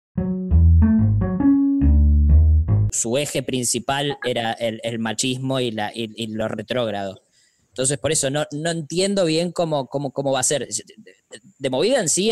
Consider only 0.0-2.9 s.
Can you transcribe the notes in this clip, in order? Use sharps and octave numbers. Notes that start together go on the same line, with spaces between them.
F#3
E2
A3
G#1
F#3
C#4
D2
D#2
G#1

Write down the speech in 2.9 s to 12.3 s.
su eje principal era el, el machismo y, la, y, y lo retrógrado. Entonces, por eso no, no entiendo bien cómo, cómo, cómo va a ser. De movida en sí,